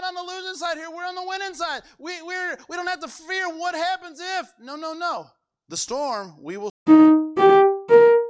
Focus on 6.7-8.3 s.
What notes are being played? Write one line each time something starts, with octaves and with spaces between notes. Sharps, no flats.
D#4
G4
A#4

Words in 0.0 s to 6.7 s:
on the losing side here, we're on the winning side. We, we're, we don't have to fear what happens if. No, no, no. The storm, we will